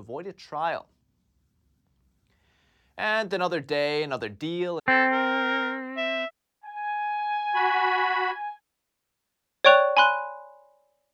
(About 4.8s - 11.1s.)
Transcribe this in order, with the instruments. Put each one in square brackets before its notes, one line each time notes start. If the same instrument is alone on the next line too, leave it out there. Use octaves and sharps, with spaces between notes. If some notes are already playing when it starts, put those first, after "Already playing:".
[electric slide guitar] C4 [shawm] A4
[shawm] A#4
E5
[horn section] G#5
[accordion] F#4 B5
[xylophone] C#5 D5 G5 C#6 F#6 F7
G#5 B5 C6 F#6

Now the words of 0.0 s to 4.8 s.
avoid a trial. And another day, another deal